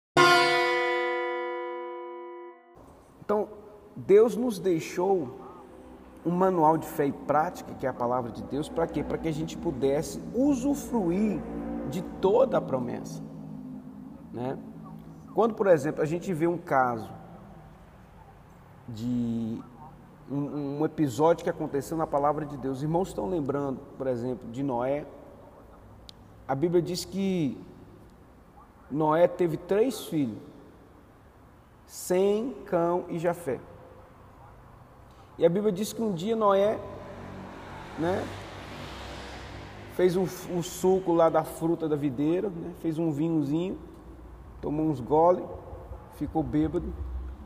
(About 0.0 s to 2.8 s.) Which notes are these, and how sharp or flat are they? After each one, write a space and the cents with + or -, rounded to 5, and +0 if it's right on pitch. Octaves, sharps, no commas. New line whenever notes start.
B3 +0 F4 +10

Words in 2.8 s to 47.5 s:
Então, Deus nos deixou um manual de fé e prática, que é a palavra de Deus, para quê? Para que a gente pudesse usufruir de toda a promessa. Né? Quando, por exemplo, a gente vê um caso de um, um, episódio que aconteceu na palavra de Deus, os irmãos estão lembrando, por exemplo, de Noé. A Bíblia diz que Noé teve três filhos: Sem, Cão e Jafé. E a Bíblia diz que um dia Noé, né, fez um, suco lá da fruta da videira, né? fez um vinhozinho, tomou uns gole, ficou bêbado.